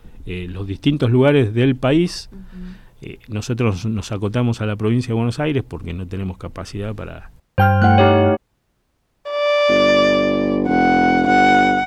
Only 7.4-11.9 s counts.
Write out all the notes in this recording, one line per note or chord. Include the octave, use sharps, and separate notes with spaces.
G2 C5 G5 F6
A3 E4 F#5 F#6
D#4 G4 C#5
D5
G1
F1 F#5
G1 F#5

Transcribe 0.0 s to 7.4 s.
los distintos lugares del país eh, nosotros nos acotamos a la provincia de Buenos Aires porque no tenemos capacidad para,